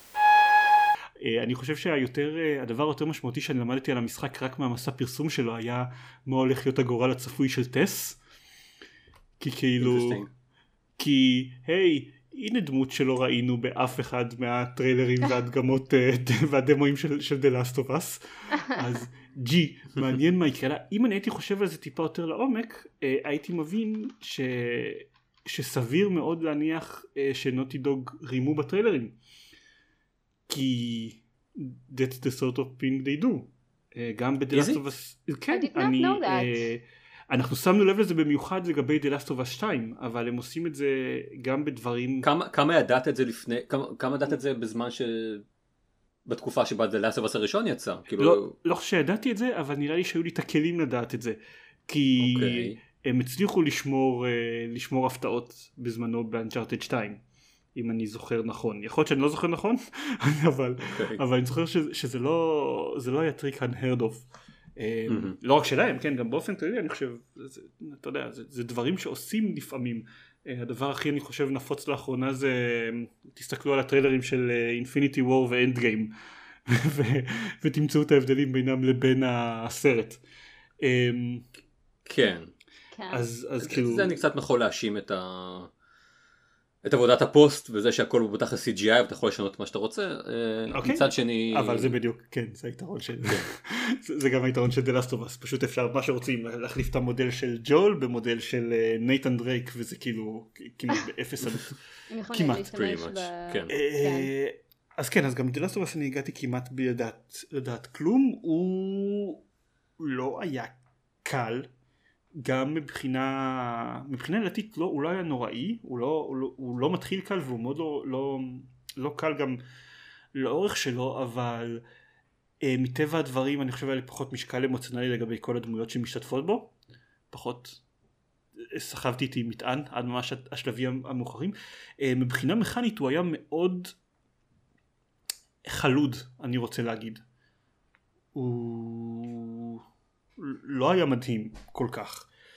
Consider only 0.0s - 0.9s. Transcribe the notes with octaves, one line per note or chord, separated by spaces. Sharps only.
G#5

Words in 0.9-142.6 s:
אה, אני חושב שהיותר אה, הדבר היותר משמעותי שאני למדתי על המשחק רק מהמסע פרסום שלו היה מה הולך להיות הגורל הצפוי של טס. כי כאילו כי היי הנה דמות שלא ראינו באף אחד מהטריילרים והדגמות אה, והדמואים של, של The Last of Us. אז ג'י מעניין מה יקרה לה. אם אני הייתי חושב על זה טיפה יותר לעומק אה, הייתי מבין ש... שסביר מאוד להניח אה, שנוטי דוג רימו בטריילרים. כי that's the sort of thing they do. גם ב-The Last of Us כן אני אנחנו שמנו לב לזה במיוחד לגבי The Last of Us 2 אבל הם עושים את זה גם בדברים כמה, כמה ידעת את זה לפני כמה, כמה ידעת את זה בזמן ש... בתקופה שבה The Last of Us הראשון יצא. כאילו... לא, לא שידעתי את זה, אבל נראה לי שהיו לי את הכלים לדעת את זה. כי okay. אוקיי. הם הצליחו לשמור, אה, לשמור הפתעות בזמנו באנצ'ארטד 2. אם אני זוכר נכון. יכול להיות שאני לא זוכר נכון, אבל, okay. אוקיי. אבל אני זוכר שזה, שזה לא, זה לא היה טריק unheard of. Mm-hmm. לא רק שלהם, כן, גם באופן כללי אני חושב, זה, אתה יודע, זה, זה דברים שעושים לפעמים. אה, הדבר הכי אני חושב נפוץ לאחרונה זה תסתכלו על הטריילרים של Infinity War ו Endgame ותמצאו את ההבדלים בינם לבין הסרט. אמ, כן. כן. אז, אז כאילו... זה אני קצת יכול להאשים את ה... את עבודת הפוסט וזה שהכל הוא בתכלס CGI ואתה יכול לשנות מה שאתה רוצה okay. אוקיי. מצד שני אבל זה בדיוק כן זה היתרון של זה גם היתרון של The Last of Us פשוט אפשר מה שרוצים להחליף את המודל של ג'ואל במודל של נייתן דרייק וזה כאילו כמעט באפס עלות כמעט כן. אה, אז כן אז גם The Last of Us אני הגעתי כמעט בלי לדעת כלום הוא לא היה קל גם מבחינה מבחינה דתית לא, הוא לא היה נוראי הוא לא, הוא לא, הוא לא מתחיל קל והוא מאוד לא, לא, לא קל גם לאורך שלו אבל אה, מטבע הדברים אני חושב היה לי פחות משקל אמוציונלי לגבי כל הדמויות שמשתתפות בו. פחות אה, סחבתי איתי מטען עד ממש השלבים המאוחרים. אה, מבחינה מכנית הוא היה מאוד חלוד אני רוצה להגיד. הוא לא היה מדהים כל כך.